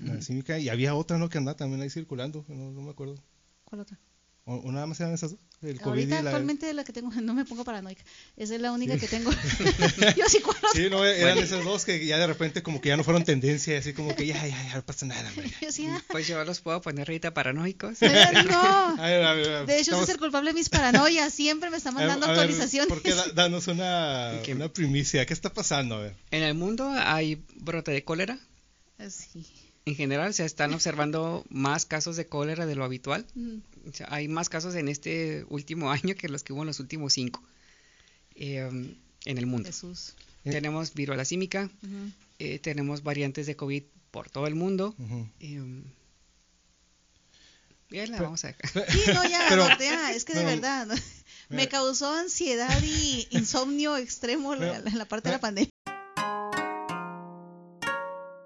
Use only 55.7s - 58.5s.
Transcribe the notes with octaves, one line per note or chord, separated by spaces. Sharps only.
G4
G#3 G#4 B5
D#4 F#4
F3
A#4 C#5